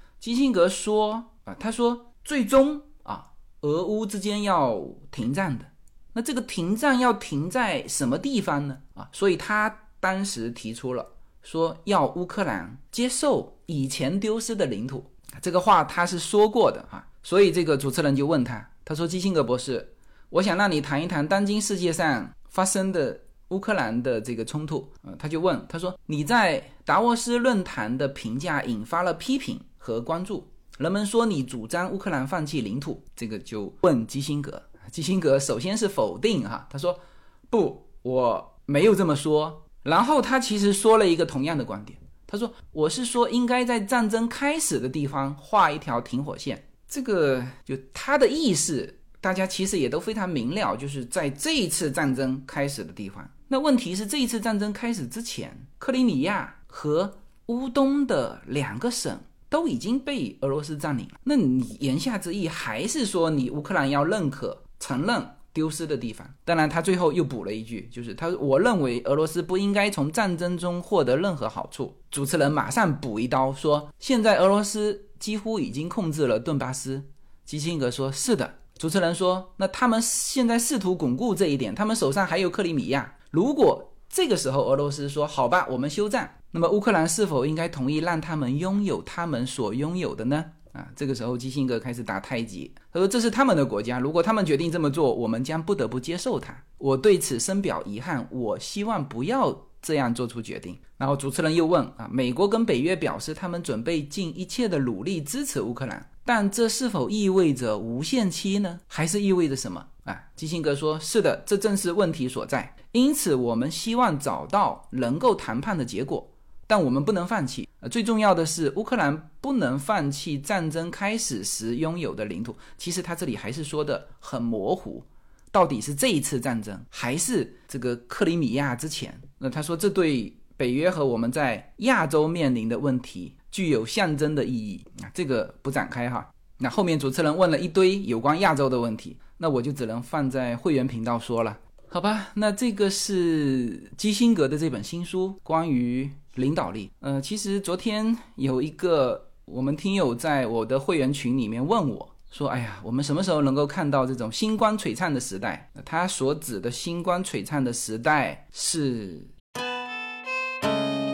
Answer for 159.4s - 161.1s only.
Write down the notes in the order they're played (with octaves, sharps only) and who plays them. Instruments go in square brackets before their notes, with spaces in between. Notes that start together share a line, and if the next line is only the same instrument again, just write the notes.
[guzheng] B3 G#5 [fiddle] B4 A5
[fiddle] A4
C5
[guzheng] C#3 G#3 A3 [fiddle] D#5